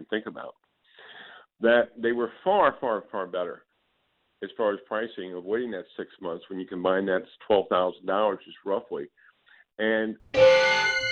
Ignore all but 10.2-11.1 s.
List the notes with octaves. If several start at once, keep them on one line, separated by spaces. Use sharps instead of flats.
G4 A4 C5 F#6 C7